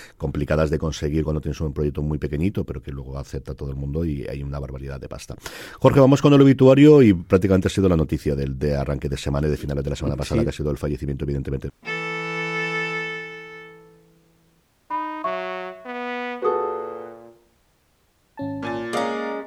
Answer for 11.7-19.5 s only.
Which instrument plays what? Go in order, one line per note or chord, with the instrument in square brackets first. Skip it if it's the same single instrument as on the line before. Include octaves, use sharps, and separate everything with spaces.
[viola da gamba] E3 A4
[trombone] D#4 [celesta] B5
[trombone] F#3 [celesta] E5 C#6
[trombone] B3
[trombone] A#2 [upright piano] F#4 G#4 A4 [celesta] B4 D#6
[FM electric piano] G#1 C#4 A5
[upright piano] A#2 G#5 A6
[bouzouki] G#3 C#4 [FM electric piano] A#3 [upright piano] D5 F5 A#5